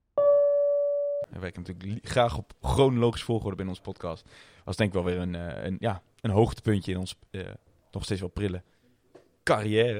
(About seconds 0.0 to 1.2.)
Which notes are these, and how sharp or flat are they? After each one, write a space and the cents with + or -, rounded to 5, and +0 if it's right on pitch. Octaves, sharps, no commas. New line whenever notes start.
D5 -40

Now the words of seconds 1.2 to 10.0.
En wij natuurlijk li- graag op chronologisch volgorde binnen onze podcast. Was denk ik wel weer een, eh, een, ja, een hoogtepuntje in ons eh, nog steeds wel prille carrière.